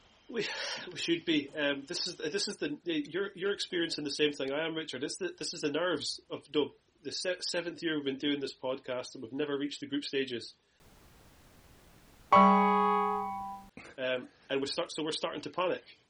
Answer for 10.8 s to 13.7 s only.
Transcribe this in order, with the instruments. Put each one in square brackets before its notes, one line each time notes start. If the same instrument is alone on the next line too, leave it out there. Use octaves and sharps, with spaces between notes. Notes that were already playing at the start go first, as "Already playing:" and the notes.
[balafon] G3 D5 [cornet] G#4 [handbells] G5 B5 [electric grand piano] C#6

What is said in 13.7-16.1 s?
um, and we start so we're starting to panic,